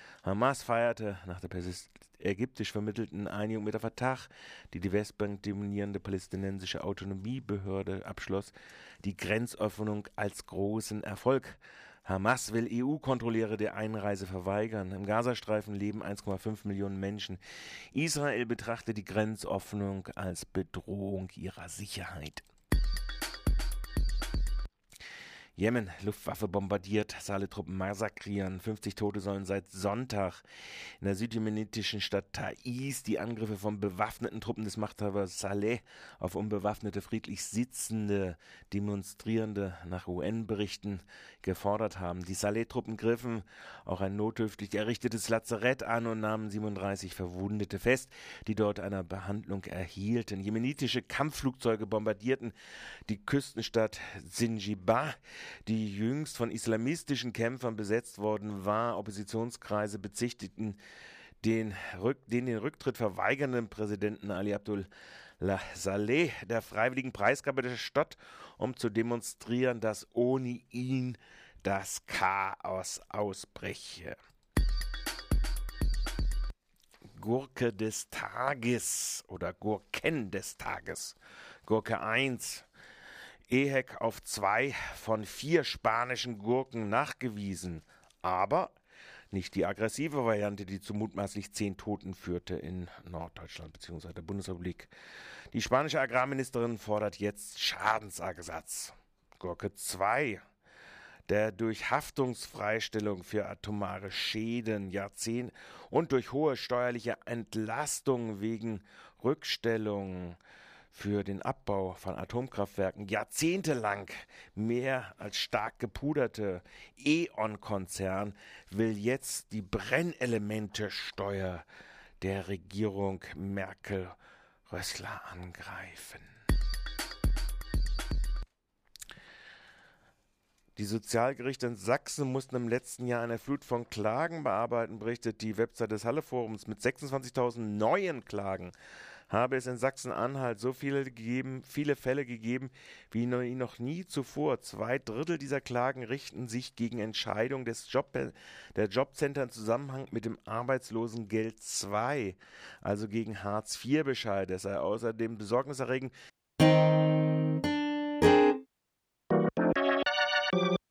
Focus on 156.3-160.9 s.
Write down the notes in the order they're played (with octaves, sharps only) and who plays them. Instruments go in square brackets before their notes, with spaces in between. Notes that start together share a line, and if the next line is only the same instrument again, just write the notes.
[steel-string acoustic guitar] D#3 C4 D#4
D4
C4 D4 G#4 A#4
[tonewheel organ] E3 G3 A#3 F#4
F3 A3 C4 D4 D#4
C#4 F#4 C#5 D#5 E5
D5 F#5 A#5 F#6
F3 F#3 G4 D6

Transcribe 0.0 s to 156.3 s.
Hamas feierte nach der ägyptisch vermittelten Einigung mit der Fatah, die die Westbank dominierende palästinensische Autonomiebehörde abschloss, die Grenzöffnung als großen Erfolg. Hamas will EU-Kontrolleure der Einreise verweigern. Im Gazastreifen leben 1,5 Millionen Menschen. Israel betrachtet die Grenzöffnung als Bedrohung ihrer Sicherheit. Jemen, Luftwaffe bombardiert, Saale-Truppen massakrieren. 50 Tote sollen seit Sonntag in der südjemenitischen Stadt Taiz die Angriffe von bewaffneten Truppen des Machthabers Saleh auf unbewaffnete, friedlich sitzende Demonstrierende nach UN-Berichten gefordert haben. Die Saleh-Truppen griffen auch ein notdürftig errichtetes Lazarett an und nahmen 37 Verwundete fest, die dort einer Behandlung erhielten. Jemenitische Kampfflugzeuge bombardierten die Küstenstadt Sinjibar die jüngst von islamistischen Kämpfern besetzt worden war. Oppositionskreise bezichtigten den, Rück, den den Rücktritt verweigernden Präsidenten Ali Abdullah Saleh der freiwilligen Preisgabe der Stadt, um zu demonstrieren, dass ohne ihn das Chaos ausbreche. Gurke des Tages oder Gurken des Tages. Gurke 1. EHEC auf zwei von vier spanischen Gurken nachgewiesen. Aber nicht die aggressive Variante, die zu mutmaßlich zehn Toten führte in Norddeutschland bzw. der Bundesrepublik. Die spanische Agrarministerin fordert jetzt Schadensersatz. Gurke 2 der durch Haftungsfreistellung für atomare Schäden Jahrzehnte und durch hohe steuerliche Entlastung wegen Rückstellung für den Abbau von Atomkraftwerken jahrzehntelang mehr als stark gepuderte E.ON-Konzern will jetzt die Brennelemente-Steuer der Regierung Merkel-Rössler angreifen. Die Sozialgerichte in Sachsen mussten im letzten Jahr eine Flut von Klagen bearbeiten, berichtet die Website des Halle Forums. Mit 26.000 neuen Klagen habe es in Sachsen-Anhalt so viele gegeben, viele Fälle gegeben wie noch nie zuvor. Zwei Drittel dieser Klagen richten sich gegen Entscheidungen des Job, der Jobcenter im Zusammenhang mit dem Arbeitslosengeld II, also gegen Hartz-IV-Bescheid. Es sei außerdem besorgniserregend,